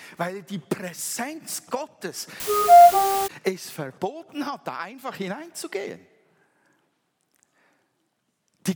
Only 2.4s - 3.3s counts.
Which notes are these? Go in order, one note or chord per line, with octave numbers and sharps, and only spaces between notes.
G#4
F5
G4